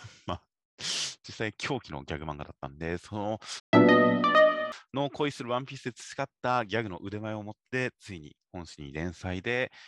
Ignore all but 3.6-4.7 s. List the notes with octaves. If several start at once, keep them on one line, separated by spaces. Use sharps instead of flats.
A#2 F#3 B3 D4 E5
D#5
D5
D#5